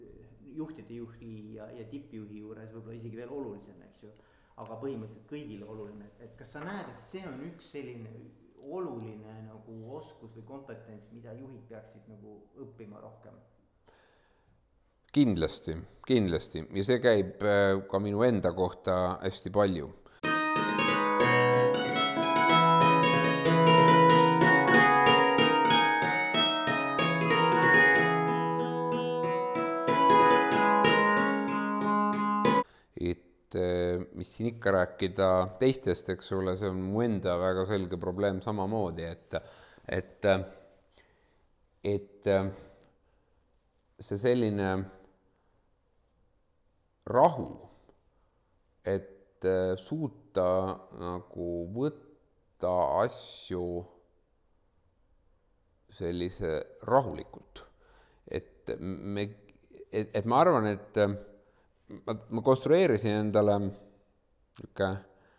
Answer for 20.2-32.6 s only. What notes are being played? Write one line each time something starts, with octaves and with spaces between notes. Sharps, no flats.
D#4 D#5
G#3 D#5
D#5
C#5
D#4 B4
B2 C#5
C#3
F#5
C#3 F#5
E5
E4
G#5
F#5
E3 E5
C#3 D#5
C#5
C#3
D#5
E3 B4
A#4
C#3
B4
B3 A#4
C#3 F#4
F#4
B3 G#4
C#3 A#4
D#4 A#4
F#5
D#4 G#5
F#3 F#5
D#4 E5
C#3 D#5
E3 C#5
G#4
B3 A#4
F#4
C#3 F#4
G#4
E3 G#4
B3
B3
B3
F#3
E4
C#4 B4
G#4
F#3
B4
G#3 G#4
G#3 A#4
C#4
G#3
G#3
G#3
C#4 B4